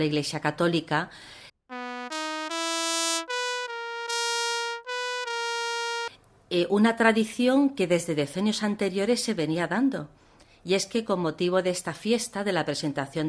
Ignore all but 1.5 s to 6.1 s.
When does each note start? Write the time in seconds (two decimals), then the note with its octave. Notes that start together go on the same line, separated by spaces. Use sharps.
1.71 B3
2.10 D#4
2.50 E4
3.29 B4
3.68 A#4
4.08 A#4
4.87 B4
5.26 A#4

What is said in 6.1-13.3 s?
eh, una tradición que desde decenios anteriores se venía dando. Y es que con motivo de esta fiesta de la presentación